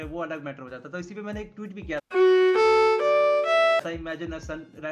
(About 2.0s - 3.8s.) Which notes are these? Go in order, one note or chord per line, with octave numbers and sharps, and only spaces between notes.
F#4
A4
D5
E5